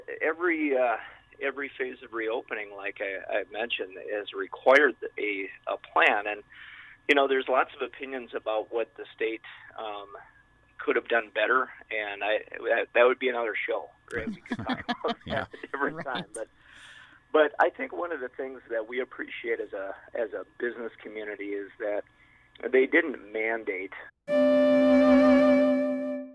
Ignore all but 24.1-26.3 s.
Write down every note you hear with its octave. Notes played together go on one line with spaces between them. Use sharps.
C4 D5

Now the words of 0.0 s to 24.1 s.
every uh, every phase of reopening, like I, I mentioned, has required a, a plan. And, you know, there's lots of opinions about what the state um, could have done better. And I that, that would be another show, right? We could talk about yeah. that at a different right. time. But, but I think one of the things that we appreciate as a as a business community is that they didn't mandate